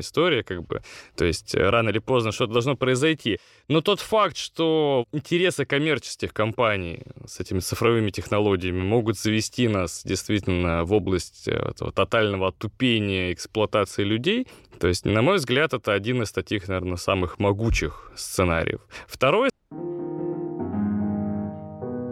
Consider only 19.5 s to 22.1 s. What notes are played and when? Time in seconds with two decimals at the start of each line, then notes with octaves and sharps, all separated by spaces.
19.71 D#3
19.78 F3
19.99 D#3
20.18 F3
20.32 F3
20.46 F3
20.59 F#2 F#3
20.73 G#2 G#3
21.00 D#3 D#4
21.82 B2 B3